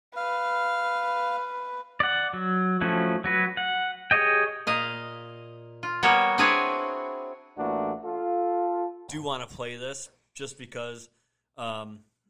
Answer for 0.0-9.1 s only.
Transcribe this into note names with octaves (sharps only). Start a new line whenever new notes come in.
B4 F5
D5 F#5
F#3
F3 A3 C#4 E4 F#4
F#3 F#4 B4
F#5
G4 G#4 C#5 D#5 G5
A#2 D#5 F5
F4
G3 A#3 B3 F#4 C#5
C4 D4 E4 G#4 B4 C#5
A1 E3 A3 A#3 D4 F#4
F4 A4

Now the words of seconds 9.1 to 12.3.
do want to play this just because um,